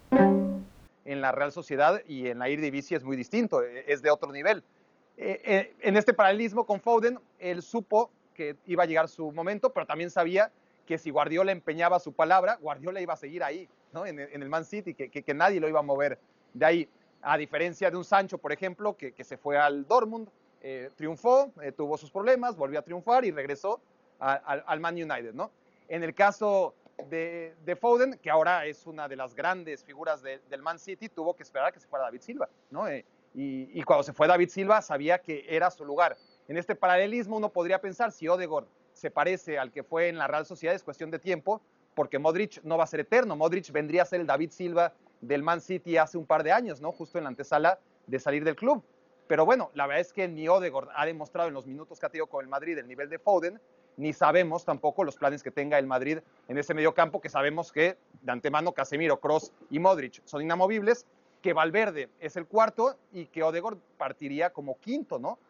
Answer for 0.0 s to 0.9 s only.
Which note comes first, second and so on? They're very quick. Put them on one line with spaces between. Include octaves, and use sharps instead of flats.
C4 C#4 G3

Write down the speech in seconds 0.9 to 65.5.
en la Real Sociedad y en la Eredivisie es muy distinto, e, es de otro nivel. Eh, eh, en este paralelismo con Foden, él supo que iba a llegar su momento, pero también sabía que si Guardiola empeñaba su palabra, Guardiola iba a seguir ahí, ¿no? en, el Man City, que, que, nadie lo iba a mover de ahí. A diferencia de un Sancho, por ejemplo, que, que se fue al Dortmund, eh, triunfó, eh, tuvo sus problemas, volvió a triunfar y regresó al Man United, ¿no? En el caso de, Foden, que ahora es una de las grandes figuras del Man City, tuvo que esperar a que se fuera David Silva, ¿no? Eh, y, cuando se fue David Silva sabía que era su lugar. En este paralelismo uno podría pensar si Odegaard se parece al que fue en la Real Sociedad es cuestión de tiempo, porque Modric no va a ser eterno. Modric vendría a ser el David Silva del Man City hace un par de años, ¿no? Justo en la antesala de salir del club. Pero bueno, la verdad es que ni Odegaard ha demostrado en los minutos que ha tenido con el Madrid el nivel de Foden, ni sabemos tampoco los planes que tenga el Madrid en ese medio campo, que sabemos que de antemano Casemiro, Cross y Modric son inamovibles, que Valverde es el cuarto y que Odegaard partiría como quinto, ¿no?